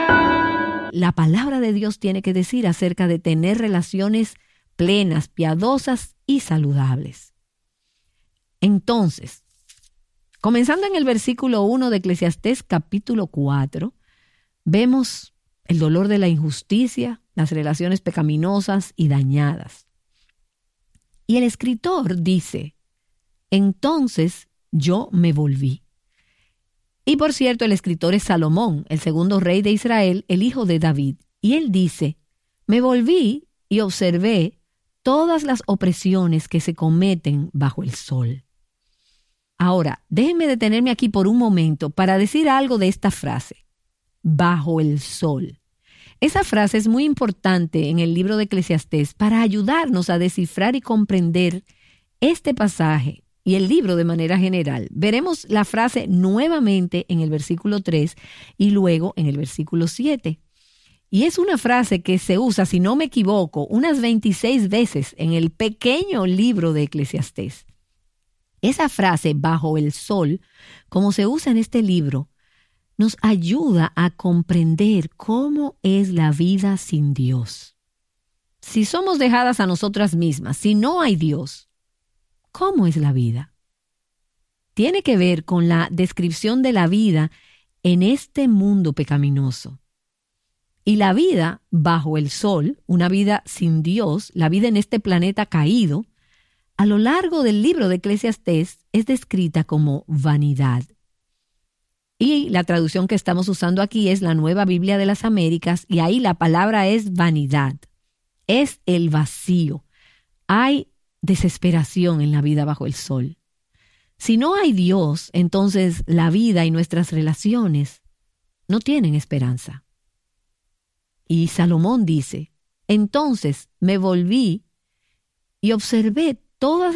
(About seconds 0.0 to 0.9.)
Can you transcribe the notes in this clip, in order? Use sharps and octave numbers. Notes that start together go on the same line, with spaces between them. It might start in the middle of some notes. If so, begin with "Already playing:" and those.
Already playing: E4
F#6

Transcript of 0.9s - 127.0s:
la palabra de Dios tiene que decir acerca de tener relaciones plenas, piadosas y saludables. Entonces, comenzando en el versículo 1 de Eclesiastés capítulo 4, vemos el dolor de la injusticia, las relaciones pecaminosas y dañadas. Y el escritor dice, entonces yo me volví. Y por cierto, el escritor es Salomón, el segundo rey de Israel, el hijo de David. Y él dice, me volví y observé todas las opresiones que se cometen bajo el sol. Ahora, déjenme detenerme aquí por un momento para decir algo de esta frase bajo el sol. Esa frase es muy importante en el libro de Eclesiastés para ayudarnos a descifrar y comprender este pasaje y el libro de manera general. Veremos la frase nuevamente en el versículo 3 y luego en el versículo 7. Y es una frase que se usa, si no me equivoco, unas 26 veces en el pequeño libro de Eclesiastés. Esa frase, bajo el sol, como se usa en este libro, nos ayuda a comprender cómo es la vida sin Dios. Si somos dejadas a nosotras mismas, si no hay Dios, ¿cómo es la vida? Tiene que ver con la descripción de la vida en este mundo pecaminoso. Y la vida bajo el sol, una vida sin Dios, la vida en este planeta caído, a lo largo del libro de Eclesiastés es descrita como vanidad. Y la traducción que estamos usando aquí es la Nueva Biblia de las Américas y ahí la palabra es vanidad. Es el vacío. Hay desesperación en la vida bajo el sol. Si no hay Dios, entonces la vida y nuestras relaciones no tienen esperanza. Y Salomón dice, entonces me volví y observé todas